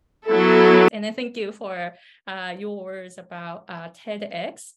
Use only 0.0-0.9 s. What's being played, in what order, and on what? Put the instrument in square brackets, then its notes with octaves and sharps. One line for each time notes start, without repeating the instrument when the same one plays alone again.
[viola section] F#3 B3 E4 A4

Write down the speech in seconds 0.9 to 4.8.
And i thank you for uh, your words about uh, TEDx.